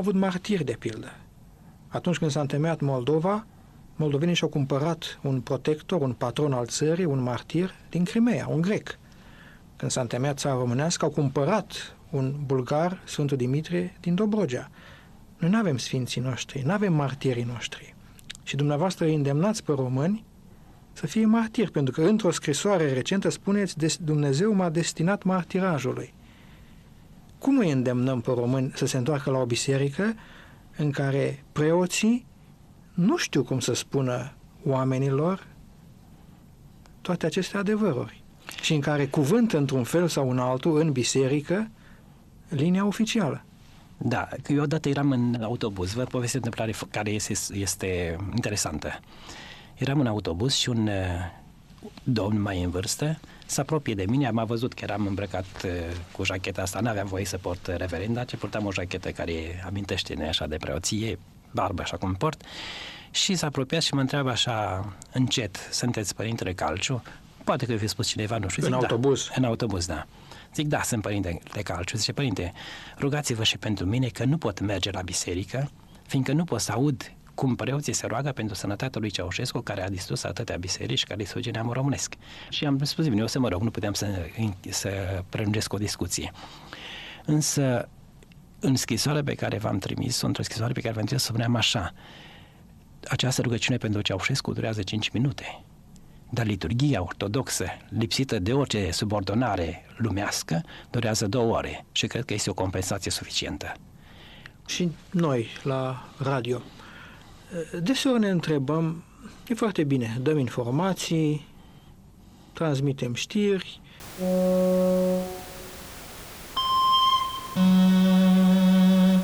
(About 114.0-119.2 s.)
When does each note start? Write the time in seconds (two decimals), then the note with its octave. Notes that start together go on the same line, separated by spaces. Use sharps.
114.19 F#3
116.57 C6
117.56 F#3